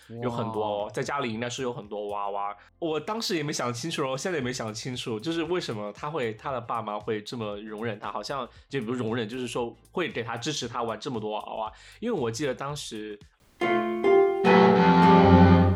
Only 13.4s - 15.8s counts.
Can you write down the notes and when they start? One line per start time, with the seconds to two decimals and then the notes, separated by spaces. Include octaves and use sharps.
13.61 A3 F4
14.04 F4 G4
14.45 A#2 F#3 A3 B4 G#5
14.75 F2
15.02 G2 G3 G#3
15.24 F#2 F#3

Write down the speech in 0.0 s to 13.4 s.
有很多哦，在家里应该是有很多娃娃。我当时也没想清楚，然后现在也没想清楚，就是为什么他会他的爸妈会这么容忍他，好像就不是容忍，就是说会给他支持他玩这么多娃娃，因为我记得当时